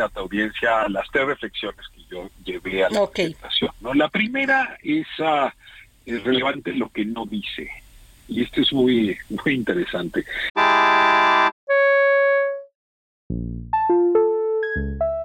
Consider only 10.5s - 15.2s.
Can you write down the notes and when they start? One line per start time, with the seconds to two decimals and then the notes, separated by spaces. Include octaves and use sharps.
10.57 G#3 E4 G4 G#4 A5 D6
11.69 C#5
13.30 A#1
13.73 A5
13.89 F4
14.15 A4
14.63 G#6
14.76 C#2
15.01 E5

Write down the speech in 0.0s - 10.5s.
a tu audiencia las tres reflexiones que yo llevé a la presentación. ¿no? La primera es, uh, es relevante lo que no dice y esto es muy, muy interesante.